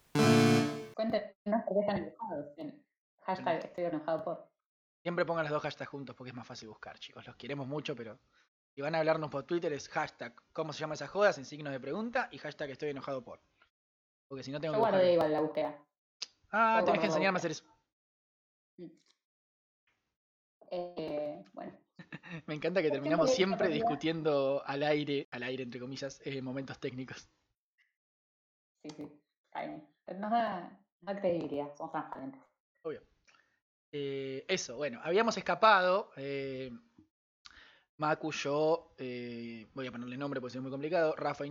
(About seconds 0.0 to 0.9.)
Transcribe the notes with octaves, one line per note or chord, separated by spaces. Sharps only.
A#2 D3 A3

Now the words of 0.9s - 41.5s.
Cuéntenos por qué están enojados. En hashtag estoy enojado por. Siempre pongan los dos hashtags juntos porque es más fácil buscar, chicos. Los queremos mucho, pero si van a hablarnos por Twitter es hashtag cómo se llama esa joda sin signos de pregunta y hashtag estoy enojado por. Porque si no tengo Yo que buscar. guardé igual la búsqueda. Ah, tenés que enseñarme a hacer eso. Eh, bueno, Me encanta que ¿Por qué terminamos siempre discutiendo al aire, al aire entre comillas, eh, momentos técnicos. sí, sí. Está bien. Nos da, credibilidad, somos transparentes. Obvio. Eh, eso, bueno, habíamos escapado. Eh, Maku, yo, eh, voy a ponerle nombre porque es muy complicado, Rafa y